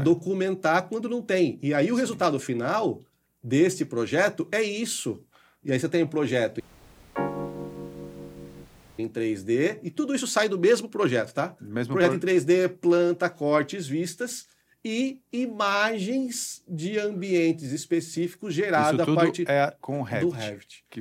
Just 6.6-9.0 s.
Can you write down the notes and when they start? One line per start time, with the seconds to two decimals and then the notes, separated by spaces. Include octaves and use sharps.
7.16 D3 G3 C#4 F4 A#4 C#5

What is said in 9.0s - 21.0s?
em 3D e tudo isso sai do mesmo projeto, tá? Mesmo projeto pro... em 3D, planta, cortes, vistas e imagens de ambientes específicos geradas a partir é com Revit. do Revit. Que